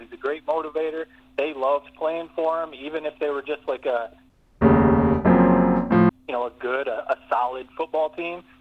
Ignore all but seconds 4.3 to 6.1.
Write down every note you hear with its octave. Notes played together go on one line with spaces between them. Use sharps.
F1 D#2 C#3
F#1 F#2 F3 C4
A2 F3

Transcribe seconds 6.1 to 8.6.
you know a good, a, a solid football team